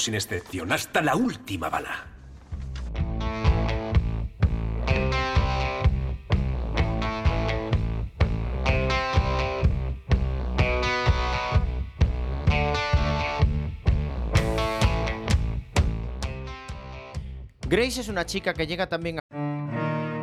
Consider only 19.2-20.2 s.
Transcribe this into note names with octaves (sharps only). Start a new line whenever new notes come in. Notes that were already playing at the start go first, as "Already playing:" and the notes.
D3
A#2 D#3